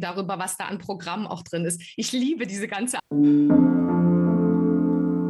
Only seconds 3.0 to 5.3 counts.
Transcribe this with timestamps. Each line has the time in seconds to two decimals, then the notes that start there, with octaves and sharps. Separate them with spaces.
3.11 D3
3.50 F2
3.88 F3
4.27 A3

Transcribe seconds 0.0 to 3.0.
darüber, was da an Programm auch drin ist. Ich liebe diese ganze